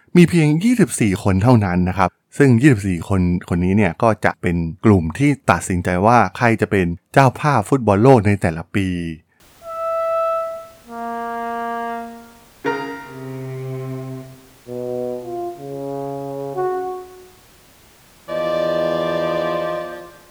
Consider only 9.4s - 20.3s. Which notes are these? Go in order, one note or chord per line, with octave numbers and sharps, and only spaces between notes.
E5
A#3
C#3 A#4
C3
B2
F4
C#3
F#4
E2 F3 D5 D#5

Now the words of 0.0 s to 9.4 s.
มีเพียง 24 คนเท่านั้นนะครับ ซึ่ง 24 คนคนนี้เนี่ยก็จะเป็นกลุ่มที่ตัดสินใจว่าใครจะเป็นเจ้าภาพฟุตบอลโลกในแต่ละปี